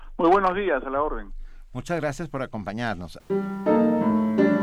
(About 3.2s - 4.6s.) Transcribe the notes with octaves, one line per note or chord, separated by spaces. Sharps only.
G3
A#3 D#4 A4
A2
G3 D4